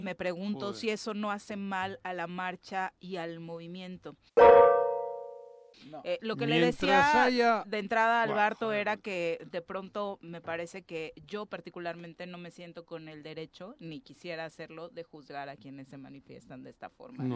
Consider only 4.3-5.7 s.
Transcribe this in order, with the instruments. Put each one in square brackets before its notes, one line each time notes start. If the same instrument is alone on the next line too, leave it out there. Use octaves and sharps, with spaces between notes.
[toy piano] A#4 B4 C#5 F5 A#5 D6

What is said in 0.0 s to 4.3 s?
Me pregunto Joder. si eso no hace mal a la marcha y al movimiento.